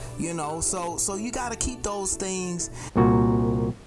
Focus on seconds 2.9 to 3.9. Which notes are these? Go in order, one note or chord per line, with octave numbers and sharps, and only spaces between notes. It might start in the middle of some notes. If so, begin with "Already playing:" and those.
C2 A#2 F#4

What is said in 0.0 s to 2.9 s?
you know. So so you got to keep those things